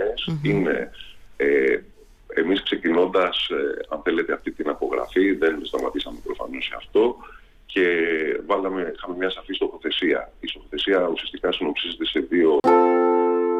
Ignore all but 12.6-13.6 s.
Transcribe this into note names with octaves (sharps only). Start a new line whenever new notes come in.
C4 F4 A4